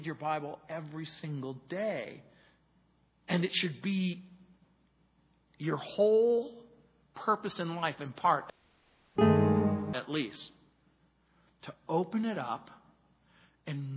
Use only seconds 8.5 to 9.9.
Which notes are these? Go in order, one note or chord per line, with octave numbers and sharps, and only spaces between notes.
G2 D#3 G#3 A3 G#4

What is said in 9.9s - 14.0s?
at least, to open it up and